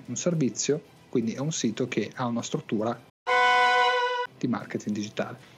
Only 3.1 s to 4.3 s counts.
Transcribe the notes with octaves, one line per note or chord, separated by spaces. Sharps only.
B4 F#5 C6